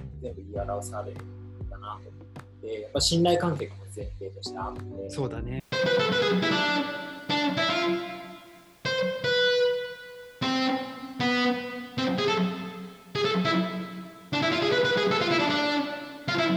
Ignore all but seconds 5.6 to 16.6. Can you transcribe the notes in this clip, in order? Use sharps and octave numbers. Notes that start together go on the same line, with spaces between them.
C5
B4
A4
B4
G#4
E4
D4
D4
E4
F4
C5
B4
C4
B3
C4
G#4
A4
G#4
A4
E4
D4
E4
F4
G#4
B4
B4
G#4
A4
F4
E4
D4
D4
F4
E4